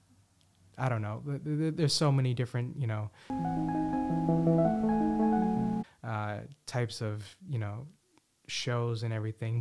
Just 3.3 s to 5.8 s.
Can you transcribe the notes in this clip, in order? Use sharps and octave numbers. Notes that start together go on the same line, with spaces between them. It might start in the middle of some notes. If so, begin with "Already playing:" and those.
Already playing: A2 C4 G#5
E3
F#5
D#4
G#5
D#4
C4 G#5
E3
E3
E3
E5
A3 F#5
A3
G#5
D#4
A3 G#5
F#3 F#5
G#5
C3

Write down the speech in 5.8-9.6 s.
uh, types of, you know, shows and everything.